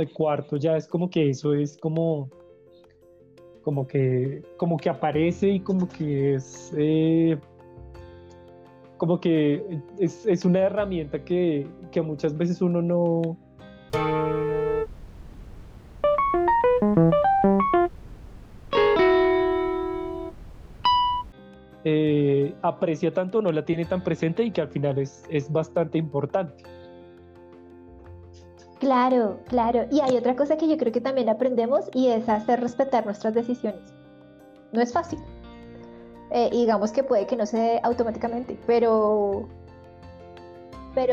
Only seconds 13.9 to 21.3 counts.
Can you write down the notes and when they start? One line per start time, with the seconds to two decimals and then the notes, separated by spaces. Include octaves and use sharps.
13.93 D#3 A4
16.04 D5
16.18 C#6
16.34 F4
16.48 A#5
16.64 B4
16.82 G#3
16.97 E3
17.12 D5
17.24 G5
17.44 G3
17.60 C#6
17.74 F4
18.73 G#4 A#4 C#5
18.96 E4 F#4
20.85 B5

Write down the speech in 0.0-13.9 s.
de cuarto ya es como que eso es como como que como que aparece y como que es eh, como que es, una herramienta que, muchas veces uno no